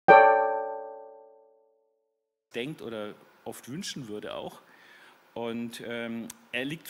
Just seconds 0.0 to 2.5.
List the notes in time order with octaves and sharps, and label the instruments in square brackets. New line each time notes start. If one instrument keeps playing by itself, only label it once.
[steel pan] A4 C#5 D5 G5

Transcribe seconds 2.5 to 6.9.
denkt oder oft wünschen würde auch. Und ähm, er liegt